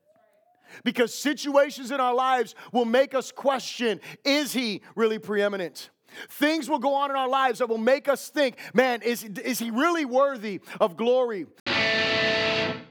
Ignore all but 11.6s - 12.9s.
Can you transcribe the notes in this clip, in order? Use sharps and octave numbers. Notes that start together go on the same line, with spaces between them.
B1 A3